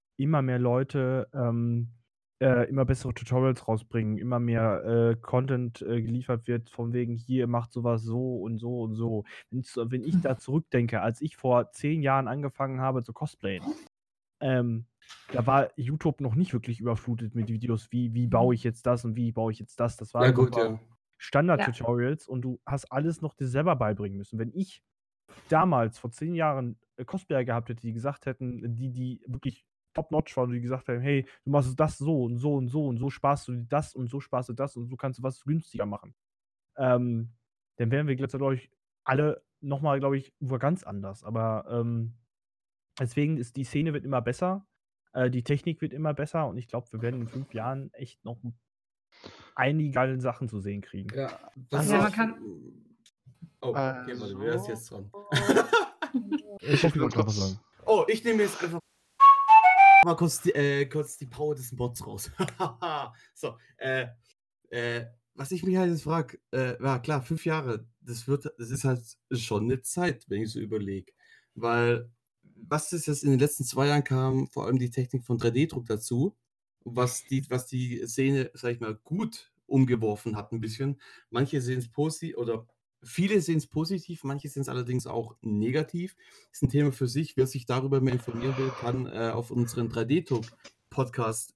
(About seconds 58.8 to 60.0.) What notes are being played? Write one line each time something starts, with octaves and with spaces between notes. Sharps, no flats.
C#6
A5
F#5
G5